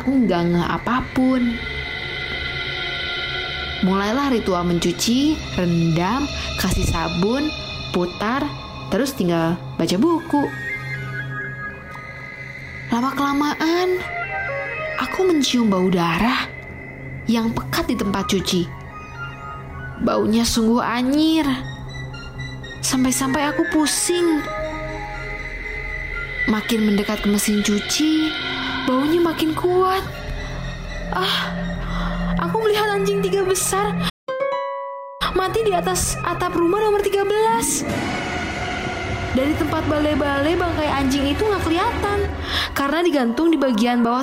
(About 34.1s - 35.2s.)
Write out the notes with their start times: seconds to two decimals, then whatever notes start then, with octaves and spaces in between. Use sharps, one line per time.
34.28 C5
34.40 C#5
34.52 B5